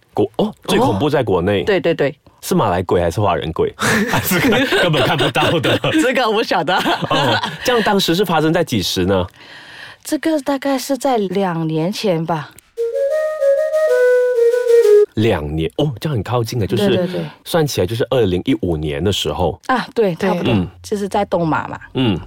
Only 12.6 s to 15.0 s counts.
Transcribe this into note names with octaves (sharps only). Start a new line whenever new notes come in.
A#4
C#5
D#5
C#5
D#5
D#5
B4
A#4
B4
A#4
G#4